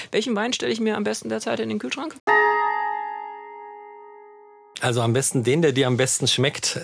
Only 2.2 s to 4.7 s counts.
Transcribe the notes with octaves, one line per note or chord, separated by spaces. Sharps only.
G#4 A5 A#5